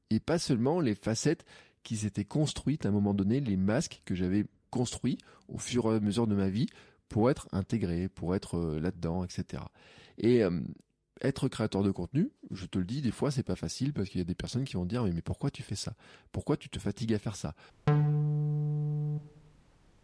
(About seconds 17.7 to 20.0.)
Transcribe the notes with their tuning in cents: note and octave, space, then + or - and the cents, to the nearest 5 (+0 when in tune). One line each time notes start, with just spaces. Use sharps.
D3 +25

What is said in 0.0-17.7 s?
Et pas seulement les facettes qui s'étaient construites à un moment donné, les masques que j'avais construit au fur et à mesure de ma vie pour être intégré, pour être euh, là-dedans, etc. Et euh, être créateur de contenu, je te le dis, des fois c'est pas facile parce qu'il y a des personnes qui vont dire mais, pourquoi tu fais ça? Pourquoi tu te fatigues à faire ça?